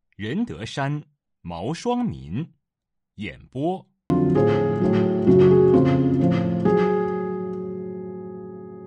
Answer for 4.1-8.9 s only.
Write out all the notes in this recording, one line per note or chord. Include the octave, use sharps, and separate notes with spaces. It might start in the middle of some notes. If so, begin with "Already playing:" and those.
Already playing: F2 D3 F#3 F4
A2 F3 G#4
A2 F#3
F#2 C#3 F#3 F#4
F#4
G#4
F2 C#3 F3 F4
A2 F3
F#3 G#4